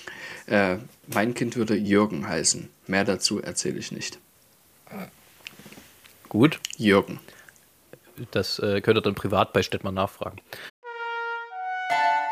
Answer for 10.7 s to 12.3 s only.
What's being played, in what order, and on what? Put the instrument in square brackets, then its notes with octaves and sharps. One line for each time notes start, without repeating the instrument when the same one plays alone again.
[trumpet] A#4
F#5
[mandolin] D4 A5 B5 [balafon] F5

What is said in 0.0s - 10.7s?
Äh, mein Kind würde Jürgen heißen. Mehr dazu erzähle ich nicht. Gut. Jürgen. Das äh, könnt ihr dann privat bei Stettmann nachfragen.